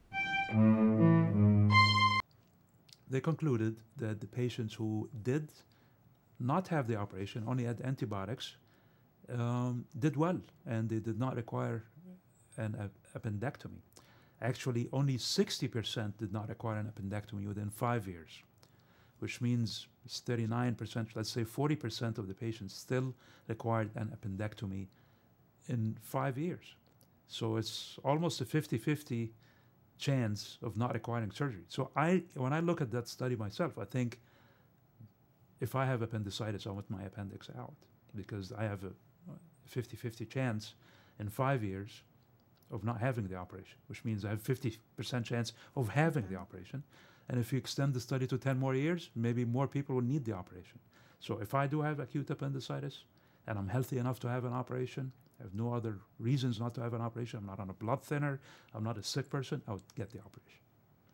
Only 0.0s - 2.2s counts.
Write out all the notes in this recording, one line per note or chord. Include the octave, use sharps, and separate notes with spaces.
G5
A2
E3
G#2
C6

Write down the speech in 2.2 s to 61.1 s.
they concluded that the patients who did not have the operation, only had antibiotics, um, did well and they did not require an ap- appendectomy. Actually, only 60% did not require an appendectomy within five years, which means it's 39%, let's say 40% of the patients still required an appendectomy in five years. So it's almost a 50 50 chance of not requiring surgery. So I, when I look at that study myself, I think if I have appendicitis, I want my appendix out because I have a 50 50 chance in five years of not having the operation, which means I have 50% chance of having the mm-hmm. operation. And if you extend the study to 10 more years, maybe more people will need the operation. So if I do have acute appendicitis and I'm healthy enough to have an operation, I have no other reasons not to have an operation, I'm not on a blood thinner, I'm not a sick person, I would get the operation.